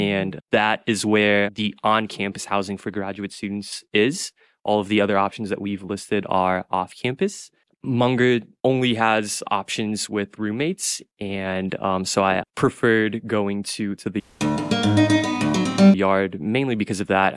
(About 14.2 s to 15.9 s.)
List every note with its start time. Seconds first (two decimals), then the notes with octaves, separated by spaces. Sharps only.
14.41 D2
14.58 E2
14.71 A#3
14.83 G#2
14.97 D#4
15.10 D#4
15.24 B3
15.41 D2
15.54 F#3
15.65 C4
15.78 G3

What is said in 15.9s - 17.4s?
yard mainly because of that.